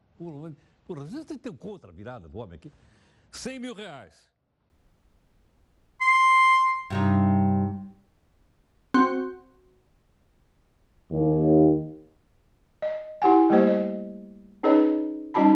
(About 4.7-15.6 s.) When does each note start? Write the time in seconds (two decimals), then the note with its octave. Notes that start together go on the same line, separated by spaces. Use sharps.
6.01 C6
6.90 G2 C3 D#4
8.94 C4 F#4
11.11 D#2
12.82 D#5
13.22 E4 G4 F#5 G#5
13.50 G3 A3 A#3 G4 C5 D#5
13.67 D#5
14.63 C#4 D#4 G#4 B4 C#5 D#5
15.34 G3 C#4 D#4 F#4 A5 B5